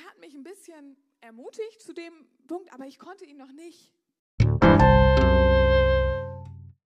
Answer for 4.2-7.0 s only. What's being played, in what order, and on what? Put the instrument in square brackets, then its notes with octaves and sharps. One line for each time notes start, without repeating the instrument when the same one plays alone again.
[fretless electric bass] D2 A2
[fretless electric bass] D#1 G#3 D4 [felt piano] G2 E3 [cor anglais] C5
[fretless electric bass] G1 [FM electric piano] C2 [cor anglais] C5 [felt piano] A5
[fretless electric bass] F#2 C3